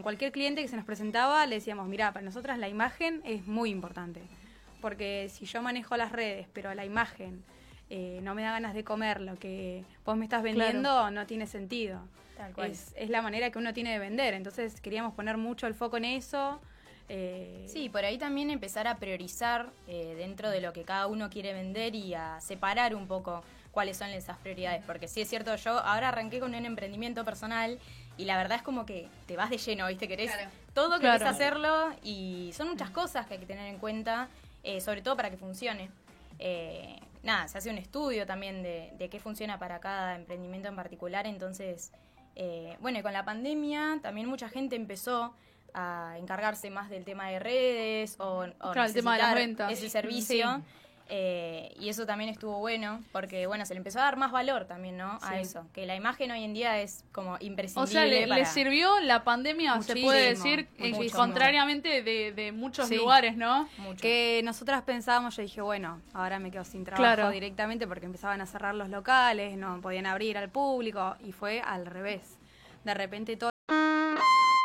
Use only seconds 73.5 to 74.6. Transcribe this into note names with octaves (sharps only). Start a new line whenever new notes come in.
D#4
C6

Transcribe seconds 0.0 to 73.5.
cualquier cliente que se nos presentaba le decíamos, mira, para nosotras la imagen es muy importante, porque si yo manejo las redes, pero la imagen eh, no me da ganas de comer lo que vos me estás vendiendo, no tiene sentido. Tal cual. Es, es la manera que uno tiene de vender, entonces queríamos poner mucho el foco en eso. Eh, Sí, por ahí también empezar a priorizar eh, dentro de lo que cada uno quiere vender y a separar un poco cuáles son esas prioridades. Porque sí es cierto, yo ahora arranqué con un emprendimiento personal y la verdad es como que te vas de lleno, ¿viste? Querés Claro. todo, querés Claro. hacerlo y son muchas cosas que hay que tener en cuenta, eh, sobre todo para que funcione. Eh, nada, se hace un estudio también de, de qué funciona para cada emprendimiento en particular, entonces, eh, bueno, y con la pandemia también mucha gente empezó a encargarse más del tema de redes o, o Claro, el tema de las ventas. ese servicio. Sí. Eh, y eso también estuvo bueno, porque bueno, se le empezó a dar más valor también, ¿no? A Sí. eso, que la imagen hoy en día es como imprescindible. O sea, le, para- le sirvió la pandemia, se puede decir, eh, contrariamente de, de muchos Sí. lugares, ¿no? mucho. Que nosotras pensábamos, yo dije, bueno, ahora me quedo sin trabajo Claro. directamente porque empezaban a cerrar los locales, no podían abrir al público y fue al revés. De repente todo